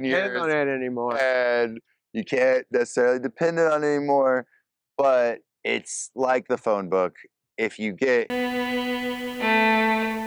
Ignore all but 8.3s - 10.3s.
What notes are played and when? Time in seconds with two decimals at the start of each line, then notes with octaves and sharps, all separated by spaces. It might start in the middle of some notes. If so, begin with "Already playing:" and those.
Already playing: B3
9.40 A3